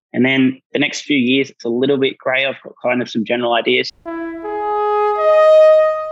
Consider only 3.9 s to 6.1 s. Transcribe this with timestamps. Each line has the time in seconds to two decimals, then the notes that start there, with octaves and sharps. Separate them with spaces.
4.06 E4
4.45 G#4
5.18 D#5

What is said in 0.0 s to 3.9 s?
And then the next few years, it's a little bit gray. I've got kind of some general ideas.